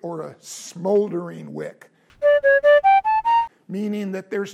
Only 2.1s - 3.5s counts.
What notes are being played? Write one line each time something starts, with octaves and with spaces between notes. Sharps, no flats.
D5
C#5
D5
G5
A5
A#5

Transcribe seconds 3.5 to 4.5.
meaning that there's